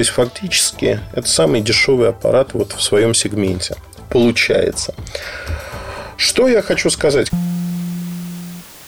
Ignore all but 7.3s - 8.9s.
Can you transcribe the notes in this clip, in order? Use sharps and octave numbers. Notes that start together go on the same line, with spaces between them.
F3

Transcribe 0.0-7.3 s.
есть, фактически, это самый дешевый аппарат вот в своем сегменте. Получается. Что я хочу сказать?